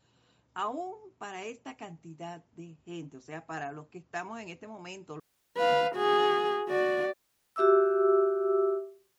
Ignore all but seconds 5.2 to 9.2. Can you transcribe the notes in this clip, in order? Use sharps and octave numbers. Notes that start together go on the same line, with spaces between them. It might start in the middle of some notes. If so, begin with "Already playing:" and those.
B4 F5
F#4 G#4
F#4 D5
F#4 G4 E5 D6 E6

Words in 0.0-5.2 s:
Aún para esta cantidad de gente, o sea, para los que estamos en este momento,